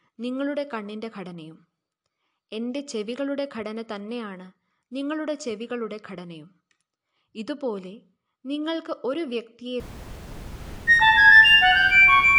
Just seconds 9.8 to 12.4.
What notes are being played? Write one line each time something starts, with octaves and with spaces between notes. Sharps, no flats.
A#6
A5
G#6
A6
F7
F#5
G6
D7
C#6
D7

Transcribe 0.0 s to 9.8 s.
നിങ്ങളുടെ കണ്ണിന്റെ ഘടനയും. എന്റെ ചെവികളുടെ ഘടന തന്നെയാണ് നിങ്ങളുടെ ചെവികളുടെ ഘടനയും. ഇതുപോലെ നിങ്ങൾക്ക് ഒരു വ്യക്തിയെ